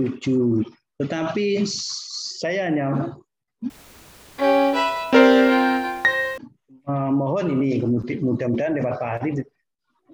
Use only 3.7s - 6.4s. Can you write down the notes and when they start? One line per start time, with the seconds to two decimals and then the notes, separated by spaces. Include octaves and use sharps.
4.38 C#4 G4
4.75 B4 E5
5.13 C4 G4 A#4 C5 D5
5.48 F4 G5
6.05 C5 A#6